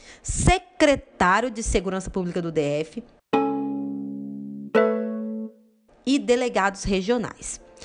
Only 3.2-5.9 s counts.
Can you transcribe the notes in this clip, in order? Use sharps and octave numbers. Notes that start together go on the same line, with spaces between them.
C#2 C#4 A4 G#5
A3 A4 B4 C#5 E5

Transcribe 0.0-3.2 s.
secretário de Segurança Pública do DF